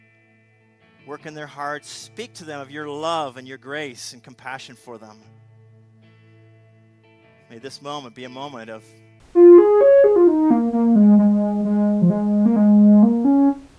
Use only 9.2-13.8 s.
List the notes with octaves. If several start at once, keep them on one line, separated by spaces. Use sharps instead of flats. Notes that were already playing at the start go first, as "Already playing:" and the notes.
F4
G#4
C#5
G#4
F4
D#4
A#3
A#3
G#3
G#3
G#3
F3
G#3
A#3
G#3
A#3
C#4